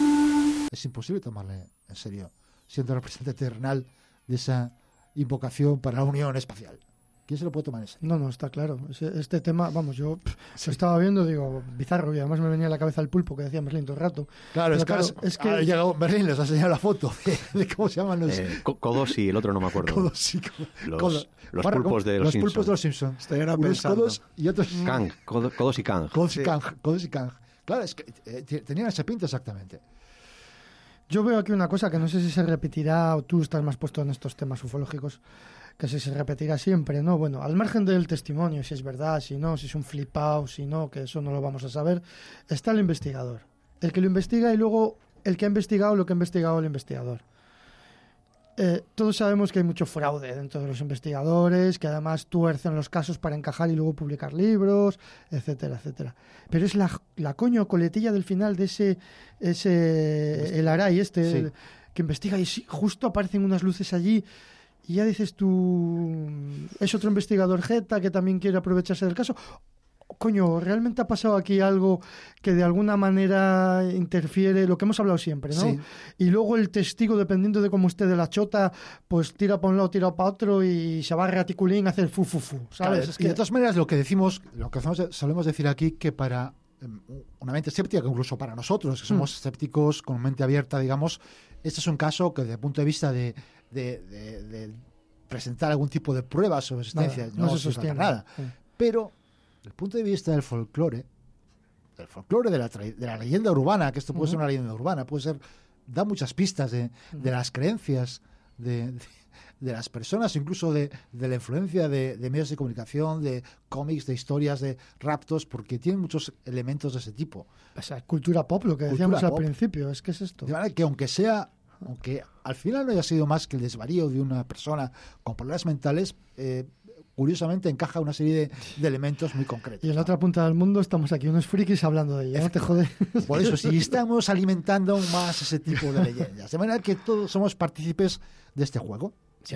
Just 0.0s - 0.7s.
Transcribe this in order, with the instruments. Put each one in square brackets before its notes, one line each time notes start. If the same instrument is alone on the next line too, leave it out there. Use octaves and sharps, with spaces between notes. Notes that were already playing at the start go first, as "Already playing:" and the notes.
Already playing: [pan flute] D4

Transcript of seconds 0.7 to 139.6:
es imposible tomarle en serio, siendo representante terrenal de esa invocación para la Unión Espacial. ¿Quién se lo puede tomar serio? No, no, está claro. Ese- Este tema, vamos, yo pff, lo estaba viendo, digo, bizarro, y además me venía a la cabeza el pulpo que decía Merlín todo el rato. Claro, es que, claro, es que- ha llegado Berlín, les ha enseñado la foto de, de cómo se llaman los Eh, y el otro no me acuerdo. codos y co- Los- codos. los Para- pulpos de los los Simpson. pulpos de los Simpsons. Estoy ahora Unos pensando. codos y otros Kang, codo- Codos y Kang. codos y. Kang, codos y Kang. Claro, es que eh, tenían esa pinta exactamente. Yo veo aquí una cosa que no sé si se repetirá o tú estás más puesto en estos temas ufológicos, que si se repetirá siempre, ¿no? Bueno, al margen del testimonio, si es verdad, si no, si es un flipado, si no, que eso no lo vamos a saber, está el investigador. El que lo investiga y luego el que ha investigado lo que ha investigado el investigador. Eh, todos sabemos que hay mucho fraude dentro de los investigadores, que además tuercen los casos para encajar y luego publicar libros, etcétera, etcétera. Pero es la, la coño coletilla del final de ese, ese el Aray este, Sí. el- que investiga y sí, justo aparecen unas luces allí y ya dices tú, es otro investigador Jeta que también quiere aprovecharse del caso. Coño, ¿realmente ha pasado aquí algo que de alguna manera interfiere, lo que hemos hablado siempre, ¿no? Sí. Y luego el testigo, dependiendo de cómo esté de la chota, pues tira para un lado, tira para otro y se va a raticulín a hacer fu, fu, fu, ¿sabes? Claro, Es y de todas maneras, lo que decimos, lo que hacemos- solemos decir aquí, que para una mente escéptica, que incluso para nosotros, que somos escépticos con mente abierta, digamos, este es un caso que desde el punto de vista de, de- de- de presentar algún tipo de prueba sobre existencia, Nada, no, no se sostiene. nada. Sí. Pero, desde el punto de vista del folclore, del folclore, de la, de la leyenda urbana, que esto puede ser una leyenda urbana, puede ser, da muchas pistas de, de las creencias de, de- las personas, incluso de, de la influencia de, de medios de comunicación, de cómics, de historias, de raptos, porque tienen muchos elementos de ese tipo. O sea, cultura pop, lo que Cultura decíamos al pop. principio, es que es esto. De manera que aunque sea aunque al final no haya sido más que el desvarío de una persona con problemas mentales, eh, curiosamente encaja una serie de, de elementos muy concretos. Y en la otra punta del mundo estamos aquí unos frikis hablando de ella, no te jode. Por eso, si estamos alimentando más ese tipo de leyendas, de manera que todos somos partícipes de este juego. Sí,